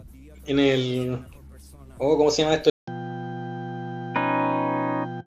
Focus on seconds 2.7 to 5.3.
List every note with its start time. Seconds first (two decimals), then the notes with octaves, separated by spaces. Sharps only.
2.88 B2 F3 G5
4.16 C#4 D#4 B4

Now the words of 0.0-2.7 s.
en el oh, ¿cómo se llama esto?